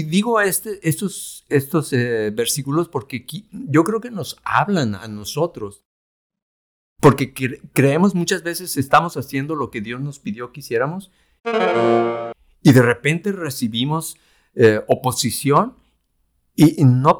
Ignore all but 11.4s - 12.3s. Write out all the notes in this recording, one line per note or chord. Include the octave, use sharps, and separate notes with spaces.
A#3
A3
F#3
F3
A#2